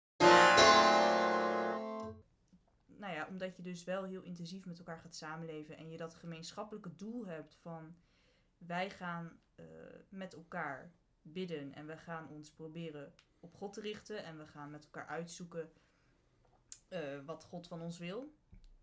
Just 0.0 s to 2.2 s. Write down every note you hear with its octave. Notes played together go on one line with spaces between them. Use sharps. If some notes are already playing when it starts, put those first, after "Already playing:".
A#2 F3 F#3 D#4
A3 C4 G4